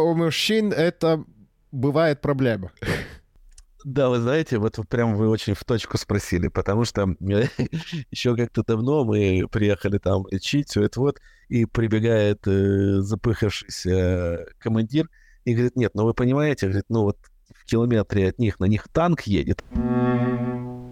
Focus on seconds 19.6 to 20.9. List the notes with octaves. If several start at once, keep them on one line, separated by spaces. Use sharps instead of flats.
B2 A#3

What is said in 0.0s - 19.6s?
у мужчин это бывает проблема. Да, вы знаете, вот прям вы очень в точку спросили, потому что еще как-то давно мы приехали там лечить, все это вот, и прибегает э, запыхавшийся командир и говорит, нет, ну вы понимаете, говорит, ну вот в километре от них на них танк едет,